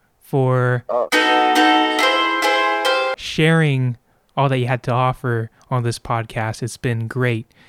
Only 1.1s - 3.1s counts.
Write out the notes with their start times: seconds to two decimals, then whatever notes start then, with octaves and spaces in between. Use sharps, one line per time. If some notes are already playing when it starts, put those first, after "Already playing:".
1.12 B3 D#4 F#4 A4
1.55 B3 D#4 F#4 A4
1.99 E4 G#4 C5
2.42 E4 G#4 C5
2.85 G4 C5 F5